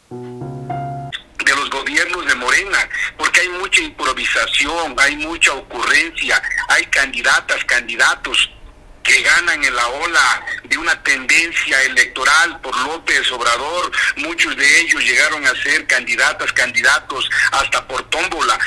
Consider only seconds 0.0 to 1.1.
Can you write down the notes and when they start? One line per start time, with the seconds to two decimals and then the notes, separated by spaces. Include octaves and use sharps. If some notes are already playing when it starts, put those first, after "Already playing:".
0.11 B2
0.41 C#2
0.70 C#2 F5